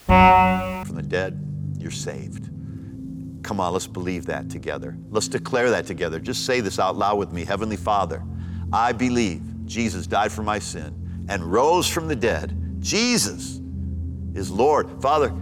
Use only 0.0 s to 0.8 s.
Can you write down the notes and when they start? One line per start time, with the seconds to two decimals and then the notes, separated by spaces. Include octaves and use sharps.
0.09 F#2 F#3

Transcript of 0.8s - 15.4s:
from the dead, you're saved. Come on, let's believe that together. Let's declare that together. Just say this out loud with me Heavenly Father, I believe Jesus died for my sin and rose from the dead. Jesus is Lord. Father,